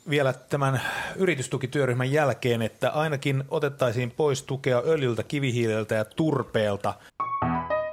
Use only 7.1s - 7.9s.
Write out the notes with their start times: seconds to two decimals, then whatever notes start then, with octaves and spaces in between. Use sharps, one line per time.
7.20 C#6
7.42 E2
7.55 B5
7.70 D#5